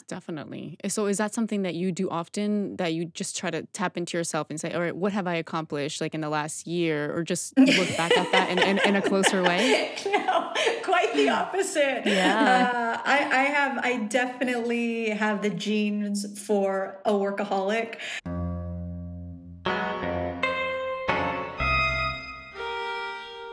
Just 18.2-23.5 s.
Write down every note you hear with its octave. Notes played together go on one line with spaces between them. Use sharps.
F2
F#3 G#3 B3
F2
C5
F2 C#3 F#3 C#4 D4 A4
C2 E5 F5 D#6
G4 A#4